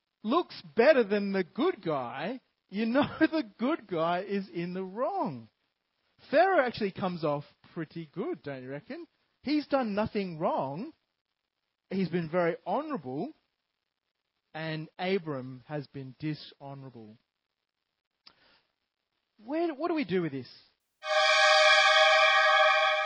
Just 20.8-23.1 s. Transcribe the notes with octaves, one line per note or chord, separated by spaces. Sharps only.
D#5 G5 C#6 D6 G#6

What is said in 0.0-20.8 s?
looks better than the good guy, you know the good guy is in the wrong. Pharaoh actually comes off pretty good, don't you reckon? He's done nothing wrong. He's been very honourable. And Abram has been dishonourable. Where, what do we do with this?